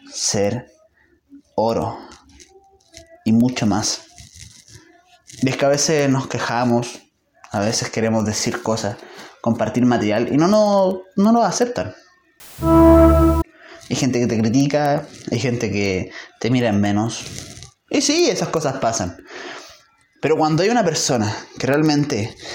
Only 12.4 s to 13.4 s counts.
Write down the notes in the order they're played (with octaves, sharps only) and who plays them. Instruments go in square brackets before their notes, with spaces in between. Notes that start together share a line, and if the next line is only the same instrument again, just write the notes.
[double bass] D2 E4